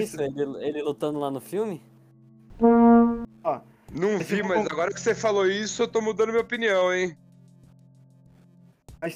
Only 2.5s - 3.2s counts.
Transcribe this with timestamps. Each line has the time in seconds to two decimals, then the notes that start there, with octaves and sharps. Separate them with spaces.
2.63 A#3